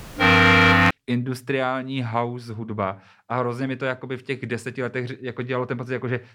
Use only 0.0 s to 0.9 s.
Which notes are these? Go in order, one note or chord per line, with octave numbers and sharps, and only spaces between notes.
G2 F3 C4 A#4